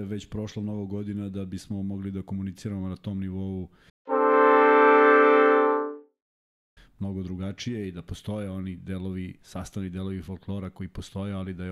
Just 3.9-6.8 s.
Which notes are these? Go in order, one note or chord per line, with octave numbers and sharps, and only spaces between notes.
C4 D4 G4 A4 C5